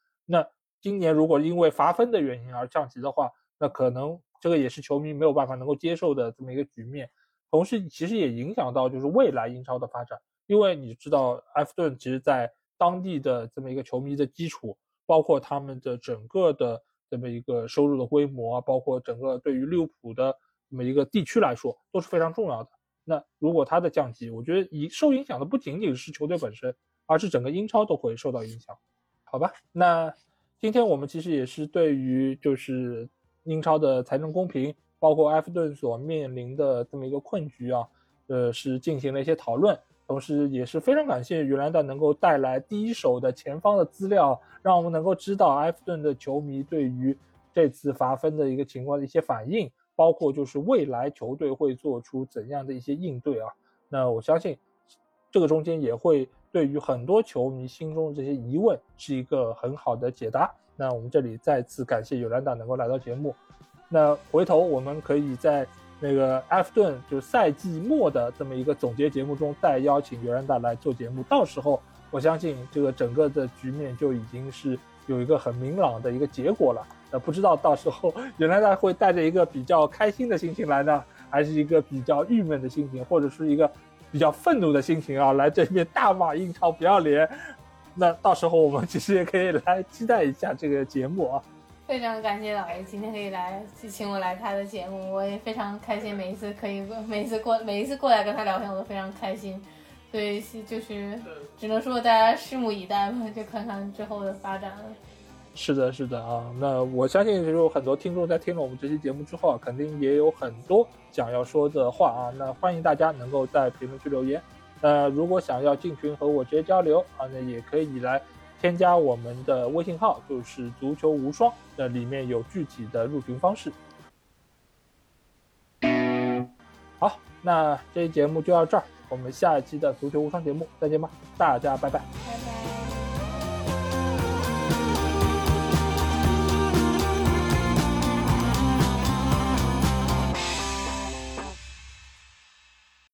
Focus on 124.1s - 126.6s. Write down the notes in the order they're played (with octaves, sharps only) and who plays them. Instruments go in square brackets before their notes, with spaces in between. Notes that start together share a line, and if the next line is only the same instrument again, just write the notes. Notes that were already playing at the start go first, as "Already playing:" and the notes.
[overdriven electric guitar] B2 [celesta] D4 E5 C#7